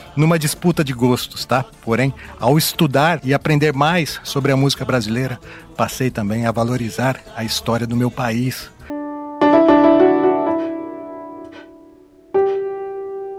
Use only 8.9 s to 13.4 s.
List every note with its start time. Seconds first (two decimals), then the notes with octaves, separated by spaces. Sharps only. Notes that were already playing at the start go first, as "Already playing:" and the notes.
Already playing: D4
9.41 D4
9.53 E4
9.68 D4
9.84 E4
10.00 F#4
10.23 F#4
10.46 E4
12.34 G4